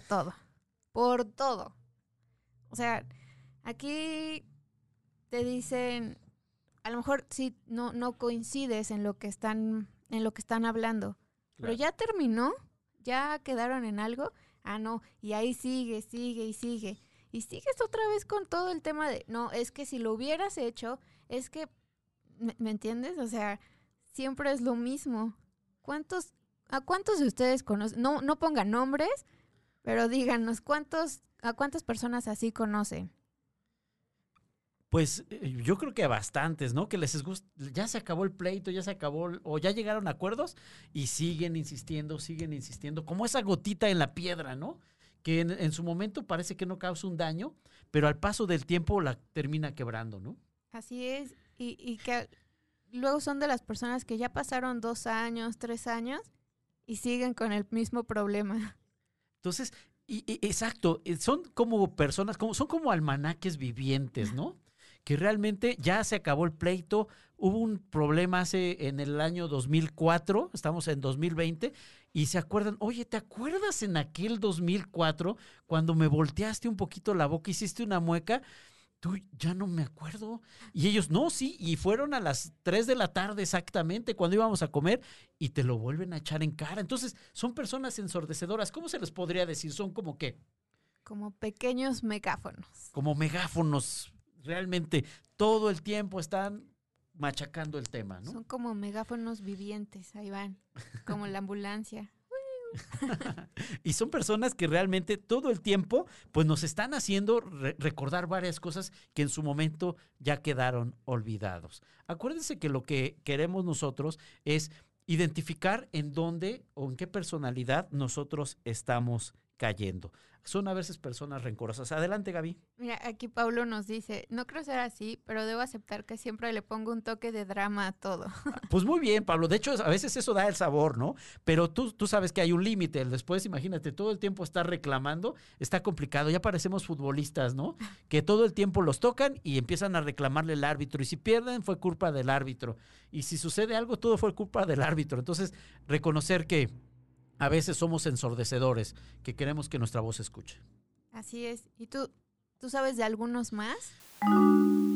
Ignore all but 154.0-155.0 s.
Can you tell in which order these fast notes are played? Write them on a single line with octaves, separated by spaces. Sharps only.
G#3 D#4 F#4 D4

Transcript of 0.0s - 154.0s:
todo? Por todo. O sea, aquí te dicen, a lo mejor sí no, no coincides en lo que están, en lo que están hablando. Pero ya terminó, ya quedaron en algo. Ah, no, y ahí sigue, sigue y sigue. Y sigues otra vez con todo el tema de, no, es que si lo hubieras hecho, es que, ¿me, me entiendes? O sea, siempre es lo mismo. ¿Cuántos, a cuántos de ustedes conocen? No, no pongan nombres, pero díganos, ¿cuántos, a cuántas personas así conocen? Pues eh, yo creo que a bastantes, ¿no? Que les gusta, ya se acabó el pleito, ya se acabó, el- o ya llegaron a acuerdos y siguen insistiendo, siguen insistiendo, como esa gotita en la piedra, ¿no? Que en, en su momento parece que no causa un daño, pero al paso del tiempo la termina quebrando, ¿no? Así es, y, y que luego son de las personas que ya pasaron dos años, tres años y siguen con el mismo problema. Entonces, y, exacto, eh, son como personas, como, son como almanaques vivientes, ¿no? Que realmente ya se acabó el pleito. Hubo un problema hace en el año 2004, estamos en 2020, y se acuerdan, oye, ¿te acuerdas en aquel 2004 cuando me volteaste un poquito la boca, hiciste una mueca? Tú ya no me acuerdo. Y ellos, no, sí, y fueron a las 3 de la tarde exactamente cuando íbamos a comer y te lo vuelven a echar en cara. Entonces, son personas ensordecedoras. ¿Cómo se les podría decir? Son como qué? Como pequeños megáfonos. Como megáfonos realmente todo el tiempo están machacando el tema, ¿no? Son como megáfonos vivientes, ahí van, como la ambulancia. y son personas que realmente todo el tiempo pues nos están haciendo recordar varias cosas que en su momento ya quedaron olvidados. Acuérdense que lo que queremos nosotros es identificar en dónde o en qué personalidad nosotros estamos cayendo. Son a veces personas rencorosas. Adelante, Gaby. Mira, aquí Pablo nos dice, no creo ser así, pero debo aceptar que siempre le pongo un toque de drama a todo. Pues muy bien, Pablo. De hecho, a veces eso da el sabor, ¿no? Pero tú, tú sabes que hay un límite. Después, imagínate, todo el tiempo estar reclamando, está complicado. Ya parecemos futbolistas, ¿no? Que todo el tiempo los tocan y empiezan a reclamarle al árbitro. Y si pierden, fue culpa del árbitro. Y si sucede algo, todo fue culpa del árbitro. Entonces, reconocer que a veces somos ensordecedores, que queremos que nuestra voz se escuche. Así es. ¿Y tú, tú sabes de algunos más?